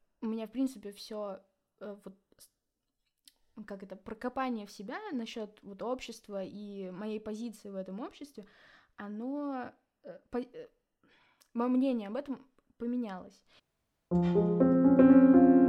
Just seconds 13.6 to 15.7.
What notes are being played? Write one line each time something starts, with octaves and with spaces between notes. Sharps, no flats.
F3
G#3
C4
C#4
C4
C#4
F4